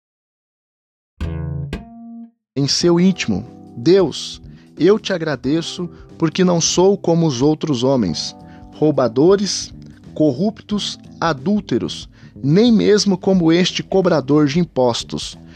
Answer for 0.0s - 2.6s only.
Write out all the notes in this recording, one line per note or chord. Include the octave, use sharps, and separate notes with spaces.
E2 C#3
A#3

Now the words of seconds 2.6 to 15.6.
em seu íntimo: Deus, eu te agradeço porque não sou como os outros homens, roubadores, corruptos, adúlteros, nem mesmo como este cobrador de impostos.